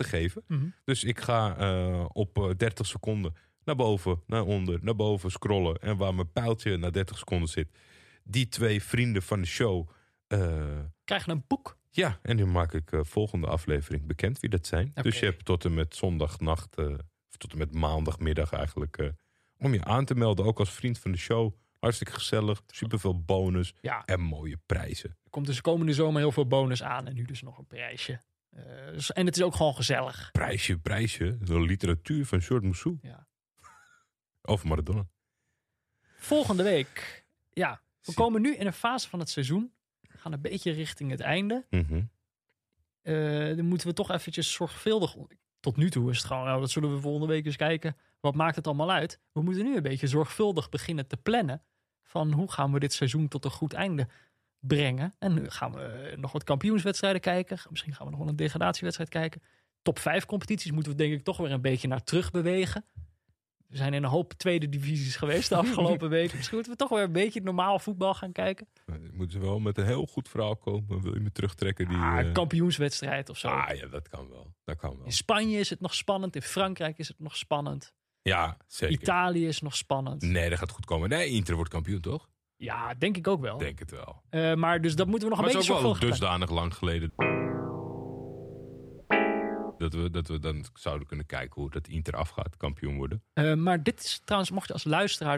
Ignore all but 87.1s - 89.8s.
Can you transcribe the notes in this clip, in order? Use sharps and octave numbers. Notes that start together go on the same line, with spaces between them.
G#1 C3 E3 D#5
G#3 A3 C#4 E4 G4